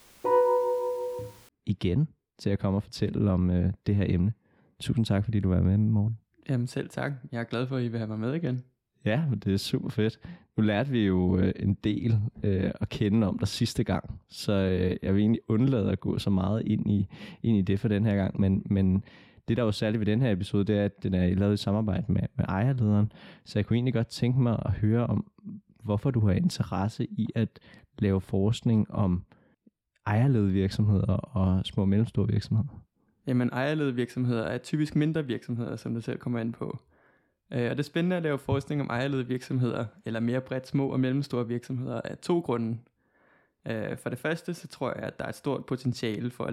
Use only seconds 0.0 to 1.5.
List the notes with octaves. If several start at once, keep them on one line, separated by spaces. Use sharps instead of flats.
F#4 B4 A#5 B5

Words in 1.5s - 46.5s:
igen til at komme og fortælle om øh, det her emne. Tusind tak, fordi du var med, Morten. Jamen selv tak. Jeg er glad for, at I vil have mig med igen. Ja, det er super fedt. Nu lærte vi jo øh, en del øh, at kende om dig sidste gang, så øh, jeg vil egentlig undlade at gå så meget ind i, ind i det for den her gang, men, men det, der er jo særligt ved den her episode, det er, at den er lavet i samarbejde med, med ejerlederen, så jeg kunne egentlig godt tænke mig at høre om, hvorfor du har interesse i at lave forskning om ejerledede virksomheder og små og mellemstore virksomheder? Jamen ejerledede virksomheder er typisk mindre virksomheder, som du selv kommer ind på. Øh, og det er spændende at lave forskning om ejerledede virksomheder, eller mere bredt små og mellemstore virksomheder, af to grunde. Øh, for det første, så tror jeg, at der er et stort potentiale for at